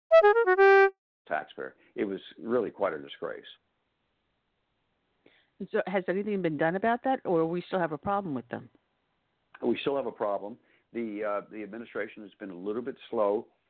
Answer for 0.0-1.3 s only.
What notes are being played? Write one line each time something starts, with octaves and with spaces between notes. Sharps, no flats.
E5
G#4
A#4
F#4
G4